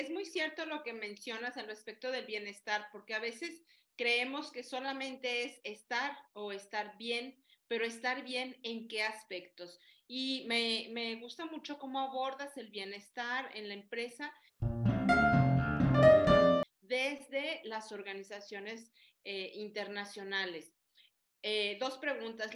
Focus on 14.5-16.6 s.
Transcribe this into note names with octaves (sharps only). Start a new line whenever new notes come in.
A#2
G3 C4
D2 F5
C3 F3 C4
D2
C3 F3 C4
D5
G2 D#5
F3 C4 D5